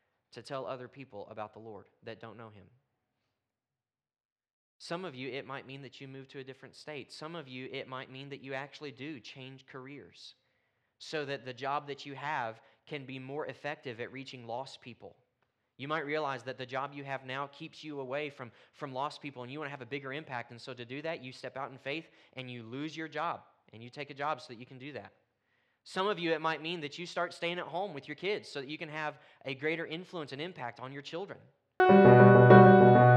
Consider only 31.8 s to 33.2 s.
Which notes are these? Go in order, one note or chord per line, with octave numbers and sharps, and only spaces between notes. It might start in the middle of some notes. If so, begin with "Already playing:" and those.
Already playing: F#4
G3
B2
G3
B2
G3 F#4
G3
B2
B2